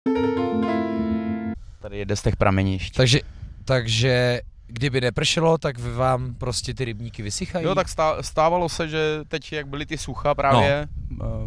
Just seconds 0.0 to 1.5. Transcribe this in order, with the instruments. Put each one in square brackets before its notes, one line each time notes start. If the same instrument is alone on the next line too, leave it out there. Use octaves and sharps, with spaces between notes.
[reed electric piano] C4 [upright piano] A4
[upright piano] A#4
A4
F4
[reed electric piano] A3
[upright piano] F4
E4
[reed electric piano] A3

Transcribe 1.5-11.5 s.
tady jede z těch pramenišť. Takže, takže kdyby nepršelo, tak vám prostě ty rybníky vysychají? Jo, tak stá- stávalo se, že teď, jak byly ty sucha právě no.